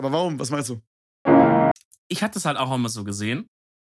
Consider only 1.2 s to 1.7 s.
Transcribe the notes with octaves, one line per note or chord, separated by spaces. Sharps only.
C#2 C#3 E3 A#3 C#4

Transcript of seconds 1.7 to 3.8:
ich hatte es halt auch immer so gesehen.